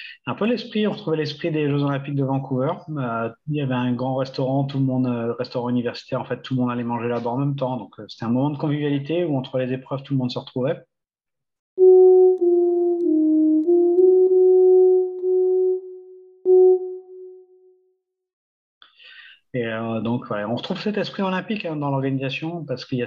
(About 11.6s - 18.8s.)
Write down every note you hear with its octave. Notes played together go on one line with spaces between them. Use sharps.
F#4
F4
D#4
F4
F#4
F#4
F#4
F#4